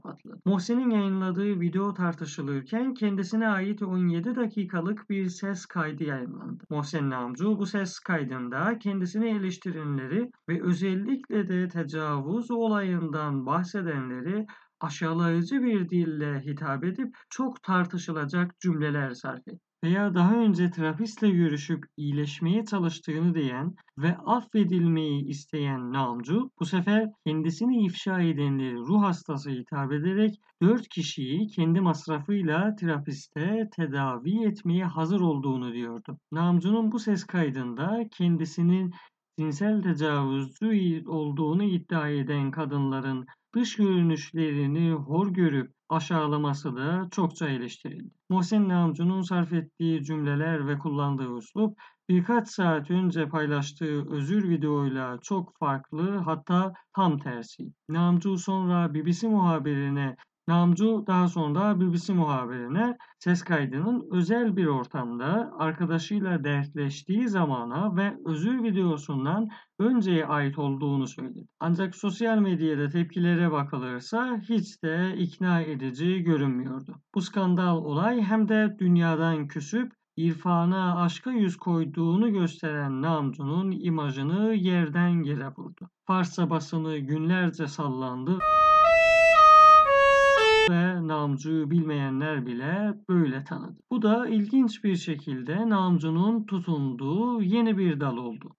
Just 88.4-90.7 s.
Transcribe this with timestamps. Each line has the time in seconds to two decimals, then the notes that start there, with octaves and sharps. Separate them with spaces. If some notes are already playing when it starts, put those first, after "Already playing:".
Already playing: D#5
88.84 E5
89.35 D#5
89.87 C#5
90.37 A4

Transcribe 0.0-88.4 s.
patladı. Mohsin'in yayınladığı video tartışılırken kendisine ait 17 dakikalık bir ses kaydı yayınlandı. Mohsen Namcu bu ses kaydında kendisini eleştirenleri ve öz özellikle de tecavüz olayından bahsedenleri aşağılayıcı bir dille hitap edip çok tartışılacak cümleler sarf etti. Veya daha önce terapistle görüşüp iyileşmeye çalıştığını diyen ve affedilmeyi isteyen namcu bu sefer kendisini ifşa edenleri ruh hastası hitap ederek dört kişiyi kendi masrafıyla terapiste tedavi etmeye hazır olduğunu diyordu. Namcunun bu ses kaydında kendisinin cinsel tecavüzcü olduğunu iddia eden kadınların dış görünüşlerini hor görüp aşağılaması da çokça eleştirildi. Muhsin Namcu'nun sarf ettiği cümleler ve kullandığı üslup birkaç saat önce paylaştığı özür videoyla çok farklı hatta tam tersi. Namcu sonra BBC muhabirine Namcu daha sonra BBC muhabirine ses kaydının özel bir ortamda arkadaşıyla dertleştiği zamana ve özür videosundan önceye ait olduğunu söyledi. Ancak sosyal medyada tepkilere bakılırsa hiç de ikna edici görünmüyordu. Bu skandal olay hem de dünyadan küsüp irfana, aşka yüz koyduğunu gösteren Namcu'nun imajını yerden yere vurdu. Farsça basını günlerce sallandı